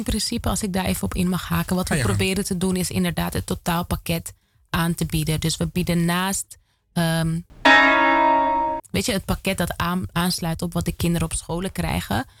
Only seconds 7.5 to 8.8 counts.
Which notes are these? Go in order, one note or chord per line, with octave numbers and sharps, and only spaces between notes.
C#4 D#4 E4 A#5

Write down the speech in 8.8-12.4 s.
weet je, het pakket dat aan- aansluit op wat de kinderen op scholen krijgen,